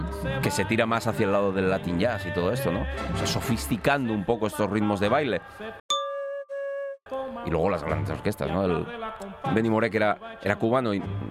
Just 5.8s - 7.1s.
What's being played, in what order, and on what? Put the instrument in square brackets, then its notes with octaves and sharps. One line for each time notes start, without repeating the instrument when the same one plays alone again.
[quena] C#5 [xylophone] D6
[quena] C#5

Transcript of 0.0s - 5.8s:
que se tira más hacia el lado del Latin Jazz y todo esto, ¿no? O sea, sofisticando un poco estos ritmos de baile.